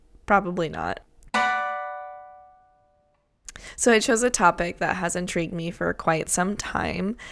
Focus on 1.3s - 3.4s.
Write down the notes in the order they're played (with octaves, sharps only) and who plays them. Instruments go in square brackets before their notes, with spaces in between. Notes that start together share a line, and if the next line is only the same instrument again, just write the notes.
[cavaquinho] D5 F#5 B5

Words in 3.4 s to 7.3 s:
So I chose a topic that has intrigued me for quite some time.